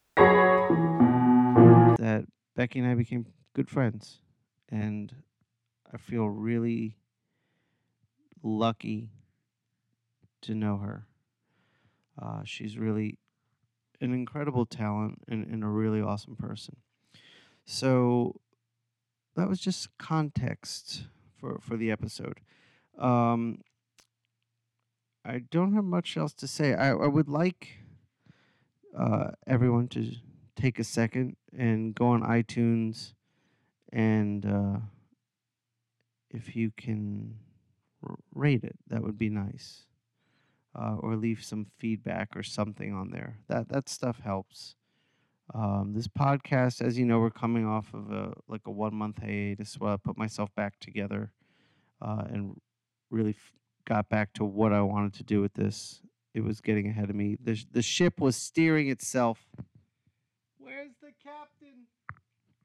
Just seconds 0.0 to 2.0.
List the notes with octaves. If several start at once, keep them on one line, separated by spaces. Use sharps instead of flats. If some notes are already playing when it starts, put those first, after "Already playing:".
F#3 G#4 C#5 B5 A#6
E3
B2
A#2 E3 F3